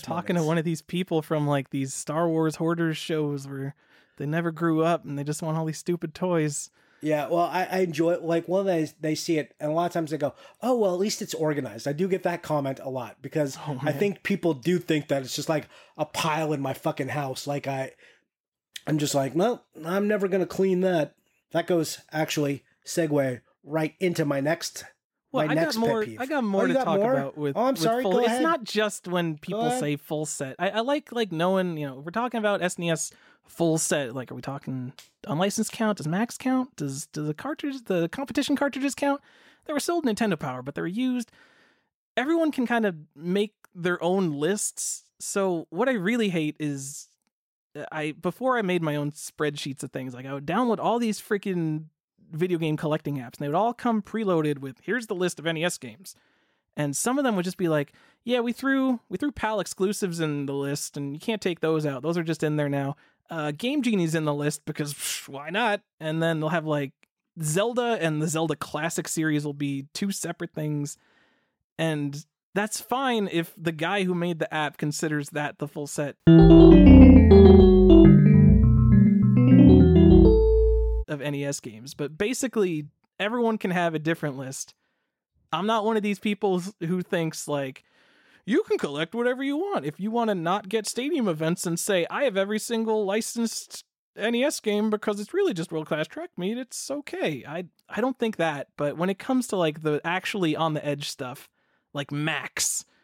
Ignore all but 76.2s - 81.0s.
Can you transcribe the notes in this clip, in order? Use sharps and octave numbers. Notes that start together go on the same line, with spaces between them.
E3 E4
G1 G4
E4
G1 F#4
F#3 D4
E2 C4
E2 B3
E2 A3
G3 G4
G3 F#4
G1 F#4
G1
G1 E4
D3 G3
G3
A3
F#2
B1
B2
B2
G3
G3
B2
B2 B3
F#3 C4
D4
E2 F#4
E3 F#4
G3 E4
A1 F#4
A4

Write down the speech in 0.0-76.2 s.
I'm talking to one of these people from like these Star Wars hoarders shows where they never grew up and they just want all these stupid toys. Yeah, well, I, I enjoy it. Like, one they they see it, and a lot of times they go, "Oh, well, at least it's organized." I do get that comment a lot because Oh, I think people do think that it's just like a pile in my fucking house. Like I, I'm just like, no, I'm never gonna clean that. That goes actually segue right into my next. Well, my I next got more. pet peeve. I got Oh, more you to got talk more? about with. Oh, I'm with sorry, Full, it's not just when people say full set. I, I like like knowing. You know, we're talking about SNES full set. Like, are we talking unlicensed count? Does max count? Does does the cartridge the competition cartridges count? They were sold Nintendo Power, but they were used. Everyone can kind of make their own lists. So what I really hate is uh, I before I made my own spreadsheets of things, like I would download all these freaking video game collecting apps, and they would all come preloaded with here's the list of NES games. And some of them would just be like, yeah, we threw we threw PAL exclusives in the list, and you can't take those out. Those are just in there now. Uh, Game Genie's in the list because pff, why not? And then they'll have like Zelda and the Zelda Classic series will be two separate things, and that's fine if the guy who made the app considers that the full set